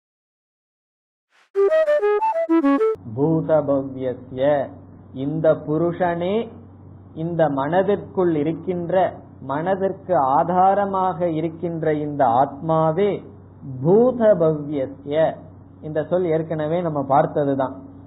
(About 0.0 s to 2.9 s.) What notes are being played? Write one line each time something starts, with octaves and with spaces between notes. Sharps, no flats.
G4
D#5
D5
G#4
A5
E5
E4
C#4
A4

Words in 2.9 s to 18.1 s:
பூதபவ்யஸ்ய. இந்த புருஷனே இந்த மனதிற்குள் இருக்கின்ற மனதிற்கு ஆதாரமாக இருக்கின்ற இந்த ஆத்மாவே பூதபவ்யஸ்ய. இந்த சொல் ஏற்கனவே நம்ம பார்த்ததுதான்.